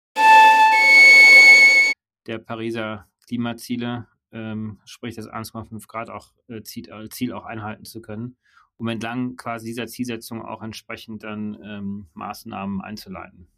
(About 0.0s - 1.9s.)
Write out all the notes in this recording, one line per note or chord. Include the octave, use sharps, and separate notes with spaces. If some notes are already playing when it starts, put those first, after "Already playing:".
A5
C#7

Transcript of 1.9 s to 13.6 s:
der Pariser Klimaziele, ähm, sprich das 1,5 Grad auch, äh, Ziel, äh, Ziel auch einhalten zu können, um entlang quasi dieser Zielsetzung auch entsprechend dann ähm, Maßnahmen einzuleiten.